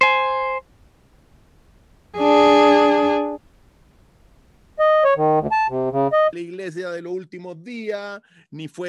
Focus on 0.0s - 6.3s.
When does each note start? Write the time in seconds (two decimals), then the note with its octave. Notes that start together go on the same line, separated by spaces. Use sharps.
0.01 C5 G#5
2.19 D4 G#4
4.79 D#5
5.04 C#5
5.17 D#3
5.40 D2
5.52 A5
5.69 C3
5.92 C#3
6.13 D#5